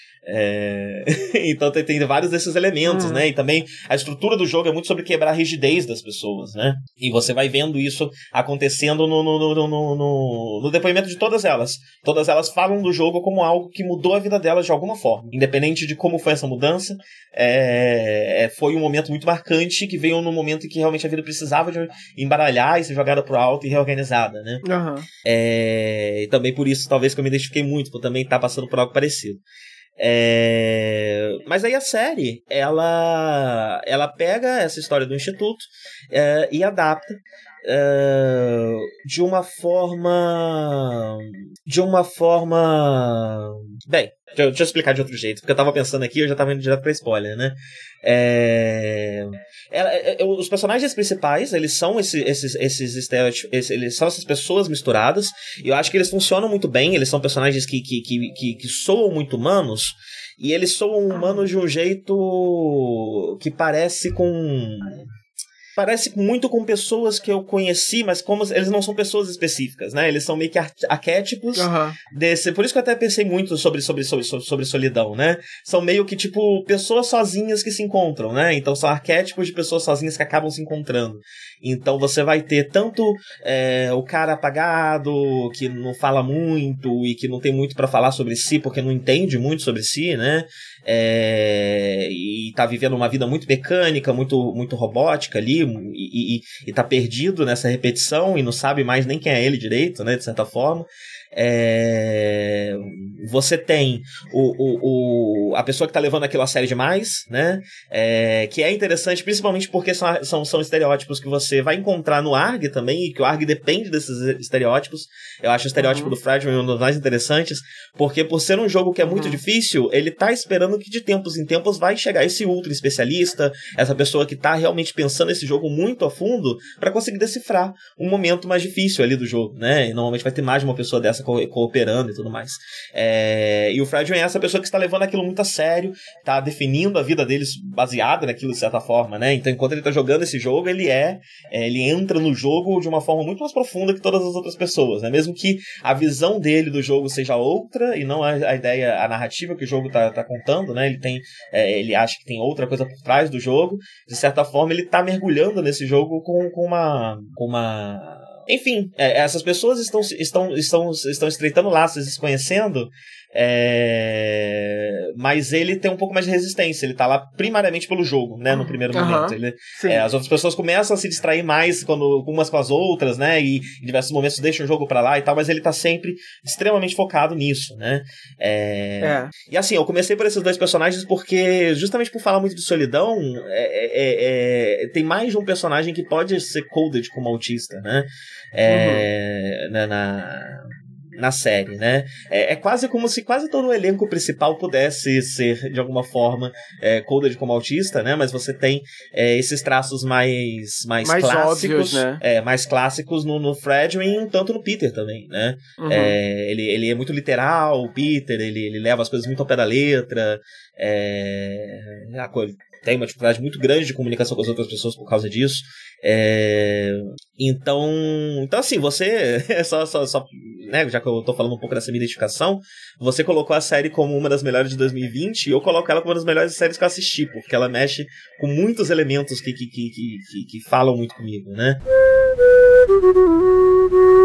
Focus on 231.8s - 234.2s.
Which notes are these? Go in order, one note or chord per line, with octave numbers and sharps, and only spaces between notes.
C5
B4
G4
F#4
F#4
E4
F#4
F#4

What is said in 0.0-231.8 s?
É... então tem, tem, vários desses elementos, hum. né? E também a estrutura do jogo é muito sobre quebrar a rigidez das pessoas, né? E você vai vendo isso acontecendo no, no, no, no, no depoimento de todas elas. Todas elas falam do jogo como algo que mudou a vida delas de alguma forma. Independente de como foi essa mudança, é... foi um momento muito marcante que veio no momento em que realmente a vida precisava de embaralhar e ser jogada pro alto e reorganizada, né? Uhum. É... E também por isso, talvez, que eu me identifiquei muito, por também estar tá passando por algo parecido. É... Mas aí a série, ela, ela pega essa história do Instituto é, e adapta é, de uma forma. De uma forma. Bem, deixa eu, deixa eu, explicar de outro jeito, porque eu tava pensando aqui eu já tava indo direto pra spoiler, né? É, é, é, os personagens principais, eles são esse, esses, esses estereótipos, eles são essas pessoas misturadas, e eu acho que eles funcionam muito bem, eles são personagens que, que, que, que, que soam muito humanos, e eles soam humanos de um jeito que parece com parece muito com pessoas que eu conheci, mas como eles não são pessoas específicas, né? Eles são meio que arquétipos uhum. desse. Por isso que eu até pensei muito sobre, sobre, sobre, sobre solidão, né? São meio que, tipo, pessoas sozinhas que se encontram, né? Então são arquétipos de pessoas sozinhas que acabam se encontrando. Então você vai ter tanto é, o cara apagado, que não fala muito e que não tem muito para falar sobre si, porque não entende muito sobre si, né? É, e tá vivendo uma vida muito mecânica, muito, muito robótica ali, e, e, e tá perdido nessa repetição e não sabe mais nem quem é ele direito, né, de certa forma. É... Você tem o, o, o, a pessoa que está levando aquilo a sério demais, né? É... Que é interessante, principalmente porque são, são, são estereótipos que você vai encontrar no ARG também, e que o ARG depende desses estereótipos. Eu acho o estereótipo uhum. do Fragile um dos mais interessantes, porque por ser um jogo que é muito uhum. difícil, ele tá esperando que de tempos em tempos vai chegar esse ultra especialista, essa pessoa que tá realmente pensando esse jogo muito a fundo, para conseguir decifrar um momento mais difícil ali do jogo, né? E normalmente vai ter mais de uma pessoa dessa co cooperando e tudo mais. É, e o Fredwin é essa pessoa que está levando aquilo muito a sério, está definindo a vida deles baseada naquilo de certa forma, né? Então, enquanto ele está jogando esse jogo, ele é, é, ele entra no jogo de uma forma muito mais profunda que todas as outras pessoas, né? Mesmo que a visão dele do jogo seja outra e não a, a ideia, a narrativa que o jogo está tá contando, né? Ele tem, é, ele acha que tem outra coisa por trás do jogo. De certa forma, ele está mergulhando nesse jogo com, com uma, com uma enfim, é, essas pessoas estão, estão, estão, estão estreitando laços, se conhecendo, é... mas ele tem um pouco mais de resistência. Ele tá lá primariamente pelo jogo, né? No primeiro uhum. momento. Ele, é, as outras pessoas começam a se distrair mais quando umas com as outras, né? E em diversos momentos deixam o jogo para lá e tal, mas ele tá sempre extremamente focado nisso, né? É... é. E assim, eu comecei por esses dois personagens porque, justamente por falar muito de solidão, é, é, tem mais de um personagem que pode ser coded como autista, né? Uhum. na, na na série, né? É, é, quase como se quase todo o elenco principal pudesse ser, de alguma forma, é, coded como autista, né? Mas você tem é, esses traços mais, mais, mais clássicos, óbvios, né? é, mais clássicos no, no Fred e um tanto no Peter também, né? Uhum. É, ele, ele é muito literal, o Peter, ele, ele leva as coisas muito ao pé da letra, é, a coisa, tem uma dificuldade muito grande de comunicação com as outras pessoas por causa disso. É, então, então assim, você só, só, só né, já que eu tô falando um pouco dessa minha identificação, você colocou a série como uma das melhores de 2020 e eu coloco ela como uma das melhores séries que eu assisti, porque ela mexe com muitos elementos que, que, que, que, que falam muito comigo, né?